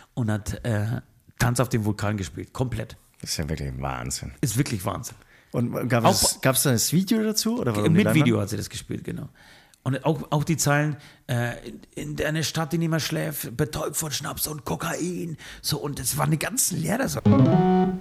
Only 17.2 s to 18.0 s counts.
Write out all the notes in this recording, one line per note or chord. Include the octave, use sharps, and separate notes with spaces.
G#2
C#4
C3
E3
F#3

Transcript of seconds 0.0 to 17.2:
und hat äh, Tanz auf dem Vulkan gespielt. Komplett. Das ist ja wirklich Wahnsinn. Ist wirklich Wahnsinn. Und gab es, gab es da das Video dazu? Oder Mit Video hat sie das gespielt, genau. Und auch, auch die Zeilen, äh, in, in einer Stadt, die nicht mehr schläft, betäubt von Schnaps und Kokain. So, und es waren die ganzen Lehrer so.